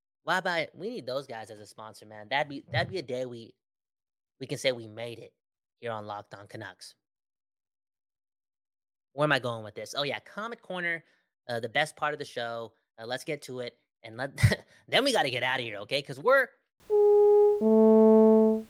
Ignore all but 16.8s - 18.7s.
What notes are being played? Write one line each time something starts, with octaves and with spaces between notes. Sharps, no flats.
G#4
A3